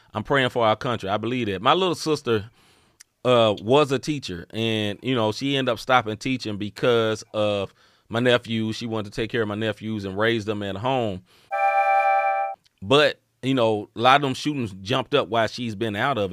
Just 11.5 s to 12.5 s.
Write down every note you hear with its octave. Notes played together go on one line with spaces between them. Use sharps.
D5 E5 G5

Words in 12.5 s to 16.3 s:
But you know, a lot of them shootings jumped up while she's been out of